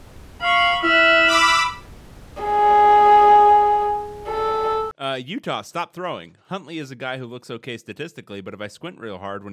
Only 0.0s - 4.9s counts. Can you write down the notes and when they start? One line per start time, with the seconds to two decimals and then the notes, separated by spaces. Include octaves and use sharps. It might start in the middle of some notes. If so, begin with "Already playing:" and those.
0.42 F5 B5 C#6
0.83 E4 E5 F6 F#6
1.27 B5 D6 E6
2.42 G#4
4.28 A4